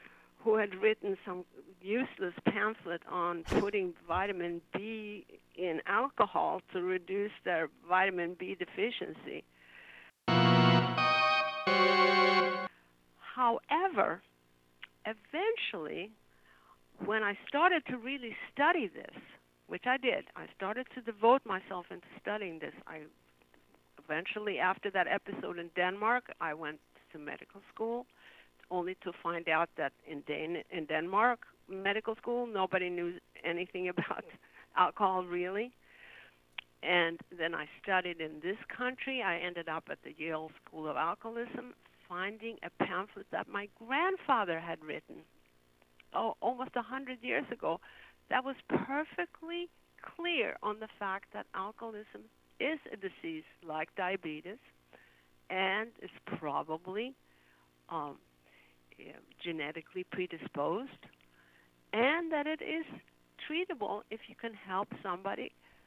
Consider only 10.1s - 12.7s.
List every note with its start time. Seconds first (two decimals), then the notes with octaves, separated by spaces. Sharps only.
10.28 B2 F3 A#3 E4 F#5 C#6
10.98 D#5 G5 C#6 D#6
11.67 G3 F#4 C5 C#5 C#6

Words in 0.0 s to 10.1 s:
who had written some useless pamphlet on putting vitamin B in alcohol to reduce their vitamin B deficiency.